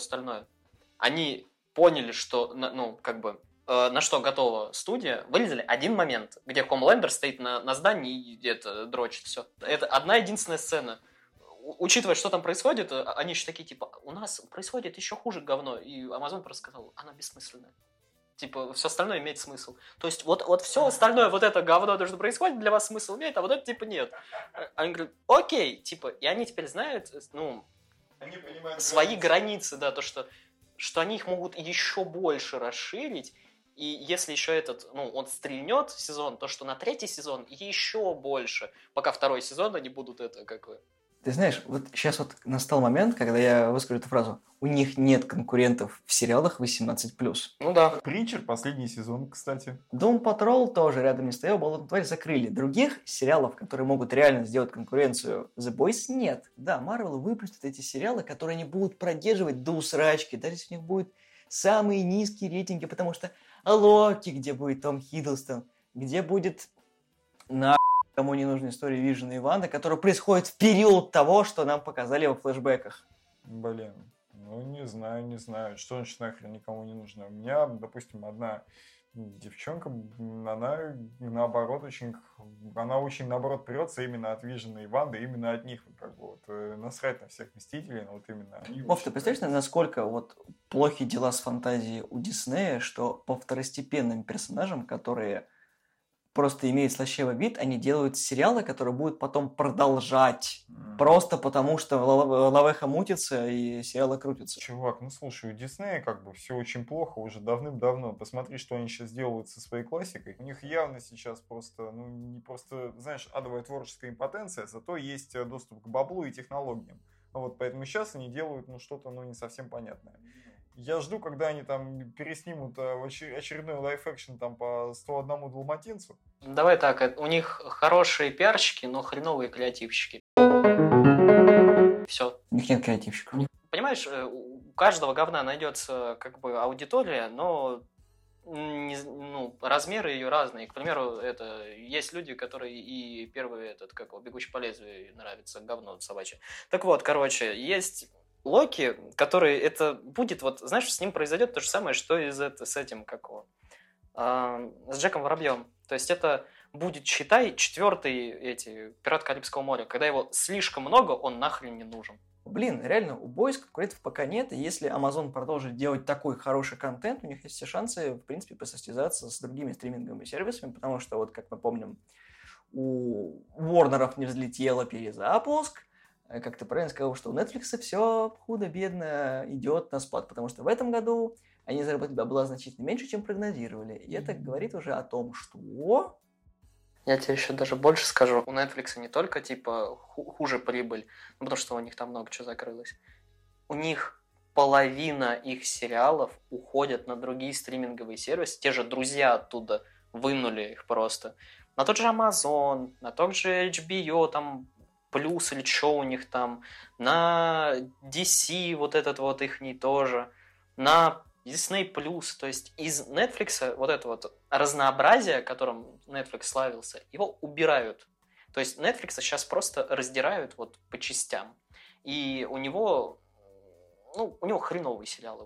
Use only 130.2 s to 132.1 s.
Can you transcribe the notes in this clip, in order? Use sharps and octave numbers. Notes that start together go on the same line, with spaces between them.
B3
B3
G#3
D#3
B2
C#3
F#3
G#3
F#3
G#3
F#3
G#3
F#3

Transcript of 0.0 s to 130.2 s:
остальное. Они поняли, что, ну, как бы, на что готова студия, вылезли один момент, где Хомлендер стоит на, на здании и это дрочит все. Это одна единственная сцена. Учитывая, что там происходит, э, они еще такие, типа, у нас происходит еще хуже говно. И Amazon просто сказал, она бессмысленная. Типа, все остальное имеет смысл. То есть, вот, вот все остальное, вот это говно, то, что происходит, для вас смысл имеет, а вот это, типа, нет. А Они говорят, окей, типа, и они теперь знают, э, ну, Они понимают свои границы, да, то, что, что они их могут еще больше расширить, и если еще этот, ну, он стрельнет сезон, то что на третий сезон еще больше, пока второй сезон они будут это, как бы... Ты знаешь, вот сейчас вот настал момент, когда я выскажу эту фразу. У них нет конкурентов в сериалах 18+. Ну да. Притчер, последний сезон, кстати. Doom Patrol тоже рядом не стоял, Болотную тварь закрыли. Других сериалов, которые могут реально сделать конкуренцию The Boys, нет. Да, Marvel выпустит эти сериалы, которые они будут продерживать до усрачки, даже если у них будут самые низкие рейтинги, потому что Локи, где будет Том Хиддлстон, где будет на кому не нужна история Вижена и Ванда, которая происходит в период того, что нам показали во флешбеках. Блин, ну не знаю, не знаю. Что значит нахрен никому не нужно? У меня, допустим, одна девчонка, она наоборот очень, она очень наоборот прется именно от Вижена и Ванды, именно от них, как бы вот э, насрать на всех Мстителей, но вот именно они. Вов, ты представляешь, насколько вот плохи дела с фантазией у Диснея, что по второстепенным персонажам, которые просто имеют слащавый вид, они делают сериалы, которые будут потом продолжать. М. Просто потому, что Ла- Лавеха мутится и сериалы крутятся. Чувак, ну слушай, у Диснея как бы все очень плохо уже давным-давно. Посмотри, что они сейчас делают со своей классикой. У них явно сейчас просто, ну не просто, знаешь, адовая творческая импотенция, зато есть э, доступ к баблу и технологиям. Вот, поэтому сейчас они делают, ну, что-то, ну, не совсем понятное. Я жду, когда они там переснимут э, очередной live-action там по 101 далматинцу. Давай так, э, у них хорошие пиарщики, но хреновые креативщики,